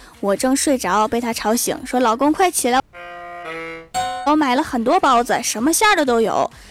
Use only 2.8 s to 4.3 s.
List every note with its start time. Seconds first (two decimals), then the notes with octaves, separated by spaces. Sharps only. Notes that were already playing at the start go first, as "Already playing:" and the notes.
2.94 F3
3.45 E3
3.95 C4 F#5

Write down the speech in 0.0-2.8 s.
我正睡着，被他吵醒，说：“老公，快起来！